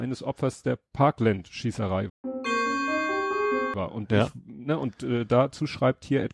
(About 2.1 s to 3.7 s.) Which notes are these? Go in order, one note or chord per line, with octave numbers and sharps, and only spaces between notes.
C4
A#3 C#6 G6 C7 G7
C#4
D#4
G4
G#4
C4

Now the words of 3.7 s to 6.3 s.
war. Und, Ja. ich, ne, und äh, dazu schreibt hier Ed